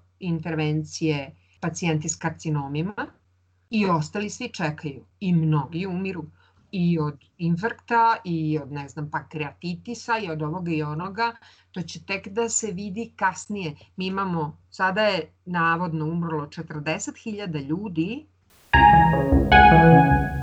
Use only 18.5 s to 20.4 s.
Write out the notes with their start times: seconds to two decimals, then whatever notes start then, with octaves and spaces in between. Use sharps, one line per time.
18.73 C#2 G#5 A#5
18.93 E3
19.13 C#3
19.32 C#2
19.52 C#2 F#5 G#5
19.71 E3
19.92 C#3
20.11 C#2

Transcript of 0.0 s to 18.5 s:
intervencije pacijenti s karcinomima i ostali svi čekaju. I mnogi umiru. I od infarkta i od ne znam pankreatitisa i od ovoga i onoga, to će tek da se vidi kasnije. Mi imamo, sada je navodno umrlo 40.000 ljudi,